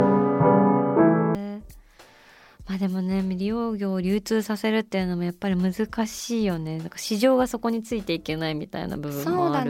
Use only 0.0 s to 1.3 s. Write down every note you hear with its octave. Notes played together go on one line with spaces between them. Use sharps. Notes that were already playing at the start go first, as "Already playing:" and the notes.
Already playing: C#3 G3 B3
C#3 G3 B3
E3 A3 E4